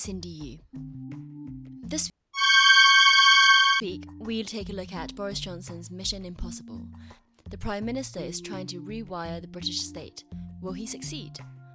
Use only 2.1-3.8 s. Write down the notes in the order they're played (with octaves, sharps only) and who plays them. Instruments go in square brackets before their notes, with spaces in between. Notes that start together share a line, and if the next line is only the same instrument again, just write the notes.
[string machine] C#6 G6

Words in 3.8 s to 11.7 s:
week, we'll take a look at Boris Johnson's Mission Impossible. The Prime Minister is trying to rewire the British state. Will he succeed?